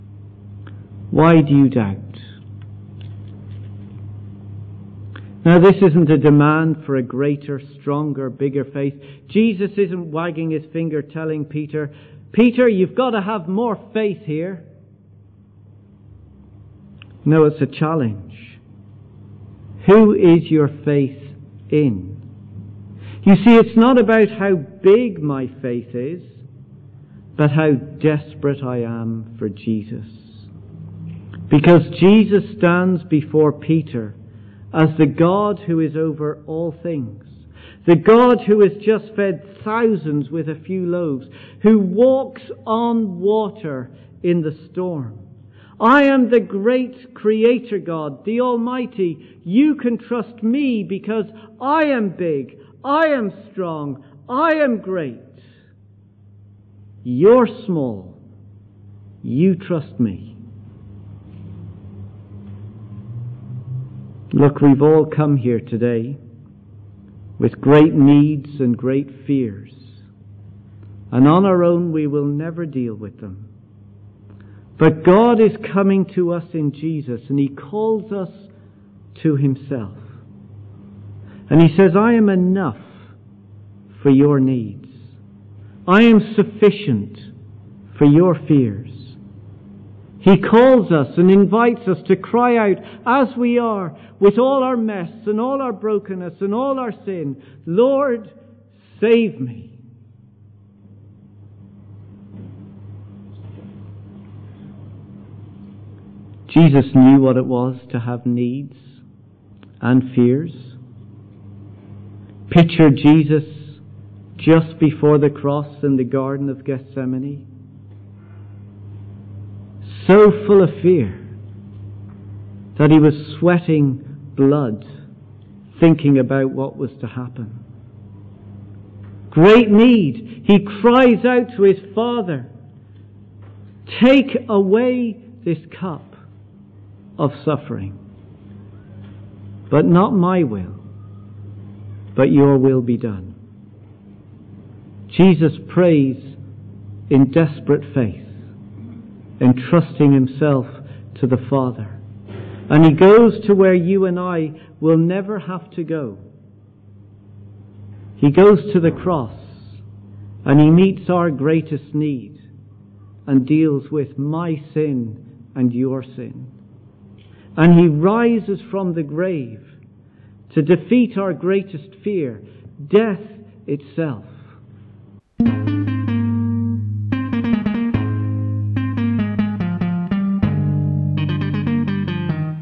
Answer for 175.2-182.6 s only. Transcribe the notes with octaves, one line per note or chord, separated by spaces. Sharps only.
A#3
G#2 C4
D4
C4
A#3
C4
A#3
A#3
G#3
G#3
A#3
G#2 C4
C4
A#3
G#3
G#3
F3
F3
G3
G2 D3 G#3
D#3
F3
G3
G#3
A#3
G3
F3
D#3